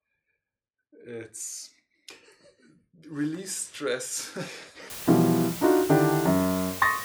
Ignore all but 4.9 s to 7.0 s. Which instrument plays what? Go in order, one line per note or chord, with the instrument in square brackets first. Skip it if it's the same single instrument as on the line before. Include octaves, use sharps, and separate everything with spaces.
[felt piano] B2 E3 F3 G3
D4 D#4 F4 F#4
D3 D#3 D4 E4 G4
F#2
C6 C#6 D#6 A6 A#6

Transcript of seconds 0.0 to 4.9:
it's release stress.